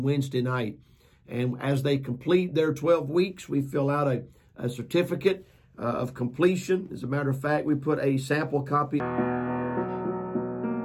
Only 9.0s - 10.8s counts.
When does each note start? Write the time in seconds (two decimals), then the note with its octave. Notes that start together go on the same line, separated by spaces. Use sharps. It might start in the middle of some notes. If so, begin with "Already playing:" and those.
Already playing: E2 B2
9.18 B2
9.47 E1
9.77 F#3
10.05 F#3
10.35 B2
10.64 A#3